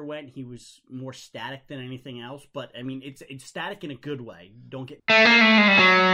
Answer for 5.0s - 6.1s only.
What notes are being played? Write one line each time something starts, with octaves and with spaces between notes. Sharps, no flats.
A3
A#3
A3
G#3
G3
F#3